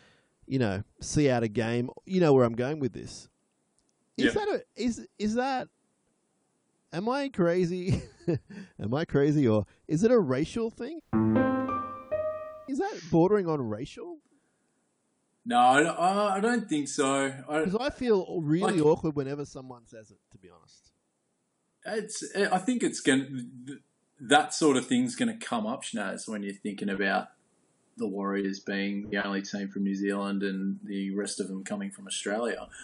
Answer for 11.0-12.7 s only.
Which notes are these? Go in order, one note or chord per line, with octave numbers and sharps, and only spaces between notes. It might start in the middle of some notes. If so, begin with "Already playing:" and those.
A2
C4
D6
D#5